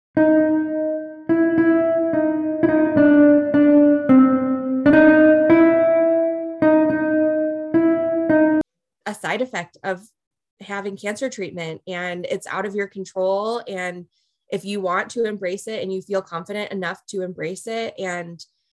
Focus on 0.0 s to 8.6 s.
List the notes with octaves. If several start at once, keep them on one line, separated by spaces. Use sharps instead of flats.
D#4
E4
E4
D#4
E4
D#4
D4
D4
C4
D4
D#4
E4
D#4
D#4
E4
D#4